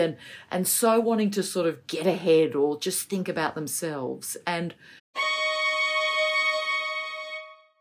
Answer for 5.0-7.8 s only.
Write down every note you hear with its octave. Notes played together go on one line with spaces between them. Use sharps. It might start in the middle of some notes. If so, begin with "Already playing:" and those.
D#5 C#6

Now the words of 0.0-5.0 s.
and and so wanting to sort of get ahead or just think about themselves. And